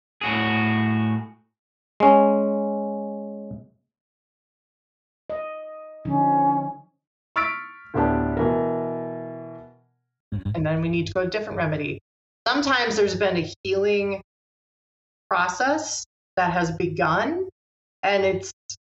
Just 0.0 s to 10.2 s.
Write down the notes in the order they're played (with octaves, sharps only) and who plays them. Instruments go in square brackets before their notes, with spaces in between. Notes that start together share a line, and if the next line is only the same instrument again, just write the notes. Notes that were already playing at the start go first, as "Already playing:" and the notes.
[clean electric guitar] A2 F#4 G#4
[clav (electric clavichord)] G#3 C#4
[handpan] D#5
[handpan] D3 F3 D#4 [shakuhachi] C#4
[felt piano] C#6 E6 F6 A6 B6 D7
D2 A2 B3 D4 G4 A5
B2 E3 A#4